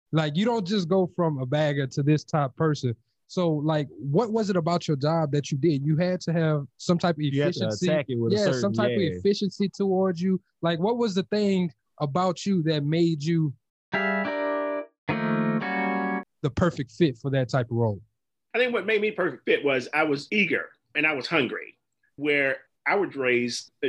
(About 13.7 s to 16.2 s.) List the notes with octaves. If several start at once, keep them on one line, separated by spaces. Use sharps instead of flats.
G3 G4 G#4 E5 F5
D4 E4 G4 A#4 D5
D#3 F3 A3 A#3 D#4
F#3 G3 A#3 C#4 F#4